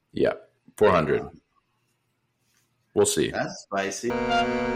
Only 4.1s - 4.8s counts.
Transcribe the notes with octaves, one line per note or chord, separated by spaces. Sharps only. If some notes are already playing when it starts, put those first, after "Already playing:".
Already playing: B2 A#3
F5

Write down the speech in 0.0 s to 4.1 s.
Yeah, four hundred. We'll see. That's spicy.